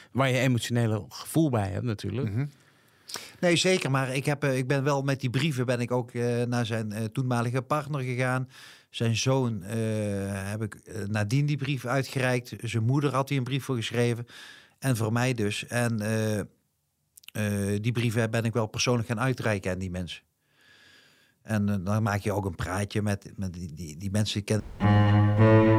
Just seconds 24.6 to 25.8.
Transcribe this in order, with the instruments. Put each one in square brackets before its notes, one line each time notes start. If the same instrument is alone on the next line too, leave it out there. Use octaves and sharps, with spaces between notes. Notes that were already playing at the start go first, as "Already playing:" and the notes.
[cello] G#2
A2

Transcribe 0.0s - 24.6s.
Waar je emotionele gevoel bij hebt, natuurlijk. Nee, zeker. Maar ik, heb, eh, ik ben wel met die brieven ben ik ook naar zijn toenmalige partner gegaan. Zijn zoon heb ik nadien die brief uitgereikt. Zijn moeder had hij een brief voor geschreven. En voor mij dus. En eh, die brieven ben ik wel persoonlijk gaan uitreiken aan die mensen. En eh, dan maak je ook een praatje met, met die, die, die mensen ken